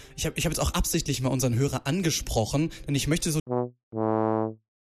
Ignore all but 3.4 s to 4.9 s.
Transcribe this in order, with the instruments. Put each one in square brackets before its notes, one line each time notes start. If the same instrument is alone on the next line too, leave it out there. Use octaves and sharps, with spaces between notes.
[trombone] B2
A2